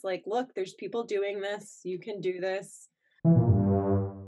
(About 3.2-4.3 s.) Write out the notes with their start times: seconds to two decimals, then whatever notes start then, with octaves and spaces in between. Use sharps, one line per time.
3.25 E3
3.36 A#2
3.47 G2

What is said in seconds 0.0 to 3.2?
Like, look, there's people doing this. You can do this.